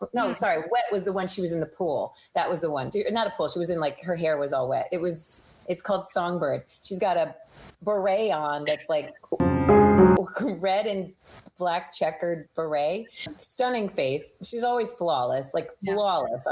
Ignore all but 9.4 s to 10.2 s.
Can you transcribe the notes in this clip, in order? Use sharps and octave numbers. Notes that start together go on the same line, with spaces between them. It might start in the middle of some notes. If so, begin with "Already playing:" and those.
Already playing: F2 C#3 F3 F#3
G#3 G#4
F#3 F#4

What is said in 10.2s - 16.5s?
red and black checkered beret. Stunning face. She's always flawless, like flawless yeah.